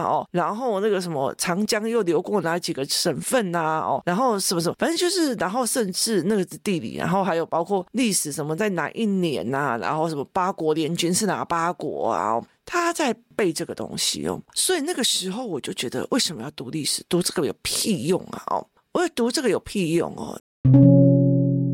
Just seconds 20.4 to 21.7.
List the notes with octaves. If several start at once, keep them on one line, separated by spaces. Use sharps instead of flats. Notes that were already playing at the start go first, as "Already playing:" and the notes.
C3
C#4
F3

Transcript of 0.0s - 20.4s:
哦，然后那个什么长江又流过哪几个省份呐？哦，然后什么什么，反正就是，然后甚至那个地理，然后还有包括历史什么在哪一年呐？然后什么八国联军是哪八国啊？他在背这个东西哦，所以那个时候我就觉得，为什么要读历史？读这个有屁用啊？哦，我读这个有屁用哦？